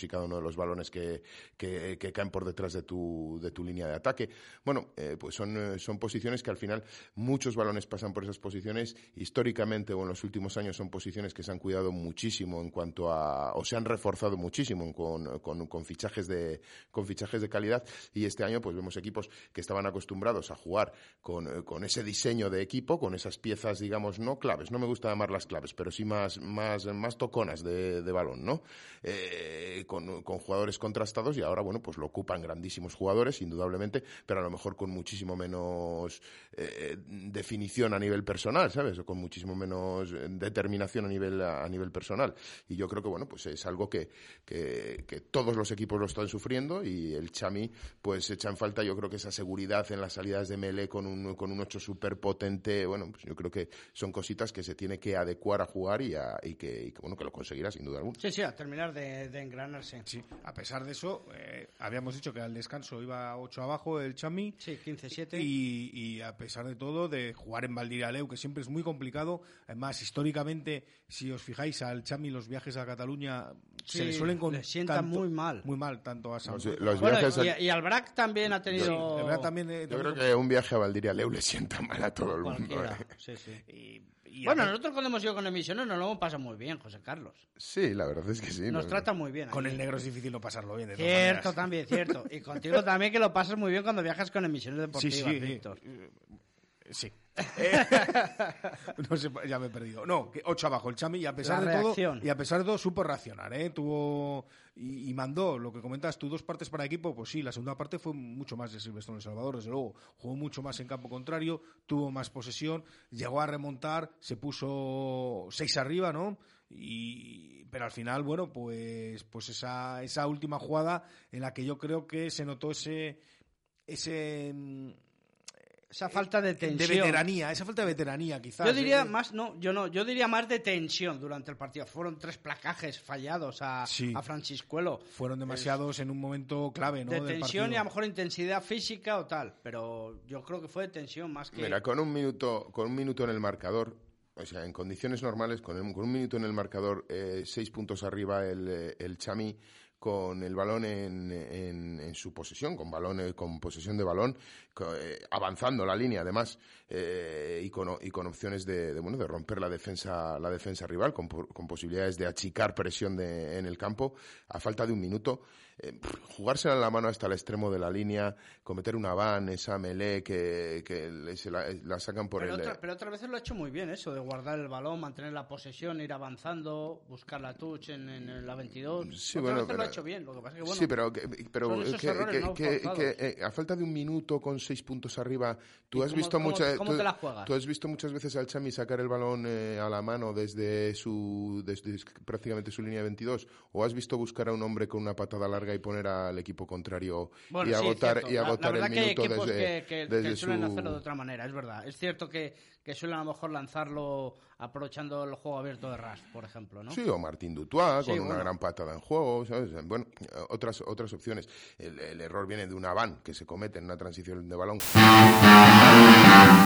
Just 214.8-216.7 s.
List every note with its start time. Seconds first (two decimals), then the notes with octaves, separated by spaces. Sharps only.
214.96 A2
215.42 G#2
215.65 A2
215.81 B2
215.89 A#2
216.06 A2
216.24 G2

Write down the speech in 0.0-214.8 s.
y cada uno de los balones que, que, que, caen por detrás de tu, de tu línea de ataque. Bueno, eh, pues son, son posiciones que al final muchos balones pasan por esas posiciones. Históricamente o en los últimos años son posiciones que se han cuidado muchísimo en cuanto a, o se han reforzado muchísimo con, con, con fichajes de, con fichajes de calidad. Y este año, pues vemos equipos que estaban acostumbrados a jugar con, con ese diseño de equipo, con esas piezas, digamos, no claves, no me gusta llamarlas claves, pero sí más, más, más toconas de, balón, ¿no? Eh, con, jugadores contrastados y ahora, bueno, pues lo ocupan grandísimos jugadores, indudablemente, pero a lo mejor con muchísimo menos eh, definición a nivel personal, ¿sabes? O con muchísimo menos determinación a nivel, a nivel personal. Y yo creo que, bueno, pues es algo que, que, que todos los equipos lo están sufriendo y el Chami, pues echa en falta, yo creo que esa seguridad en las salidas de Mele con un, con un 8 súper potente, bueno, pues yo creo que son cositas que se tiene que adecuar a jugar y, a, y, que, y que, bueno, que lo conseguirá sin duda alguna. Sí, sí, a terminar de, de engranarse. Sí, a pesar de eso, eh, habíamos dicho que al descanso iba 8 abajo el Chami. Sí, 15-7. Y, y, a pesar de todo, de jugar en Valdiraleu, que siempre es muy complicado. Además, históricamente, si os fijáis, al Chami los viajes a Cataluña sí, se le suelen con le sientan tanto, muy mal. Muy mal, tanto a San los, los bueno, viajes y, a... y, al BRAC también ha tenido... Sí, el BRAC también, eh, Yo creo que un viaje a Valdiraleu le sienta mal a todo el mundo. ¿eh? Sí, sí. Y, y bueno, nosotros cuando hemos ido con emisiones nos lo hemos pasado muy bien, José Carlos. Sí, la verdad es que sí. Nos no, trata muy bien. Con el negro es difícil no pasarlo bien. De cierto, también, cierto. Y contigo también que lo pasas muy bien cuando viajas con emisiones deportivas, sí, sí, Víctor. Sí. no sé, ya me he perdido. No, que ocho abajo el Chami y a pesar de todo y a pesar de todo supo reaccionar, ¿eh? Tuvo y, y, mandó lo que comentas tú dos partes para equipo, pues sí, la segunda parte fue mucho más de Silvestre en El Salvador, desde luego, jugó mucho más en campo contrario, tuvo más posesión, llegó a remontar, se puso seis arriba, ¿no? Y, pero al final, bueno, pues, pues esa, esa última jugada en la que yo creo que se notó ese, ese esa falta de tensión. De veteranía, esa falta de veteranía, quizás. Yo diría eh, más, no, yo no, yo diría más de tensión durante el partido. Fueron tres placajes fallados a, sí. a Franciscuelo. Fueron demasiados es, en un momento clave, ¿no? De tensión y a lo mejor intensidad física o tal. Pero yo creo que fue de tensión más que. Mira, con un minuto, con un minuto en el marcador, o sea, en condiciones normales, con, el, con un minuto en el marcador, eh, seis puntos arriba el, el Chami con el balón en, en, en, su posesión, con balón, con posesión de balón, eh, avanzando la línea además eh, y, con, y con opciones de, de, bueno de romper la defensa la defensa rival, con, con posibilidades de achicar presión de, en el campo a falta de un minuto, eh, jugársela en la mano hasta el extremo de la línea, cometer una van, esa melee que, que se la, la, sacan por pero el. Otra, pero otras veces lo ha hecho muy bien eso de guardar el balón, mantener la posesión, ir avanzando, buscar la touch en, en la 22. Sí, bueno, veces pero, lo ha hecho bien, lo que pasa es que bueno. Sí, pero, pero que, no que, eh, a falta de un minuto con seis puntos arriba, tú has cómo, visto cómo, muchas ¿cómo tú, te la juegas? tú has visto muchas veces al Chami sacar el balón eh, a la mano desde su desde prácticamente su línea de 22 o has visto buscar a un hombre con una patada larga y poner al equipo contrario bueno, y sí, agotar cierto. y agotar la, la el que hay minuto equipos desde, que, que, desde que suelen su... hacerlo de otra manera, es verdad. Es cierto que, que suelen a lo mejor lanzarlo aprovechando el juego abierto de Ras, por ejemplo, ¿no? Sí, o Martín Dutois Sí, con bueno. una gran patada en juego, ¿sabes? Bueno, otras otras opciones. El, el error viene de una van que se comete en una transición de balón